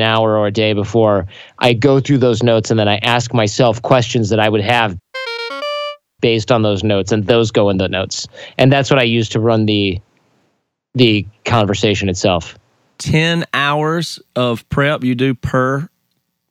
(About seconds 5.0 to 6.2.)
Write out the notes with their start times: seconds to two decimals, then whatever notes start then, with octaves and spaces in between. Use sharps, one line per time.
5.14 C5
5.26 A#4
5.38 A#4
5.50 C#4
5.62 D5